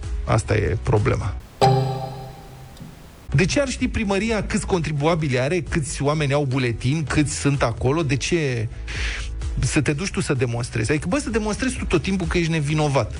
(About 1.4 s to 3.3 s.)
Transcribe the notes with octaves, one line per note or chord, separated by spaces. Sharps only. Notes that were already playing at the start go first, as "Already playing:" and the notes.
C3 G5 G#5